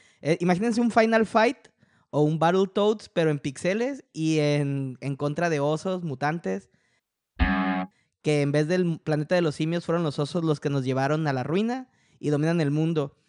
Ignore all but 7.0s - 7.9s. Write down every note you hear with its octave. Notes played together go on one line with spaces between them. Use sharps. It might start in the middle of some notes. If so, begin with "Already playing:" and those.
F#2 G3 C#4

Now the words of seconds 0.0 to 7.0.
eh, imagínense un Final Fight o un Battletoads, pero en pixeles y en, en, contra de osos mutantes,